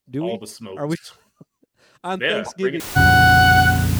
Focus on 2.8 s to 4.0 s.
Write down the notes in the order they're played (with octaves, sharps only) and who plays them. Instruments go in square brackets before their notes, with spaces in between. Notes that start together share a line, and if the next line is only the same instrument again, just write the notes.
[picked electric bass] A#1 F2 C#3 [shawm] F#5